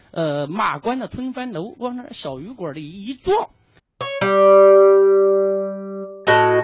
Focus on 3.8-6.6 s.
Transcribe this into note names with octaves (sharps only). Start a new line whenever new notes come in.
C#5
G3
A2 F#4 D#5 A5